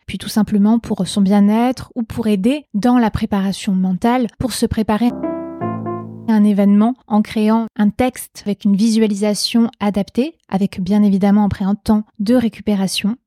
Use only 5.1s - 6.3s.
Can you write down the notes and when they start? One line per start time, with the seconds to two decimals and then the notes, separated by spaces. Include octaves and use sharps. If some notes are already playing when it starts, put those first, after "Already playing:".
Already playing: F2 E3 G3
5.23 E4
5.61 A1 A2 F3 F4
5.86 F4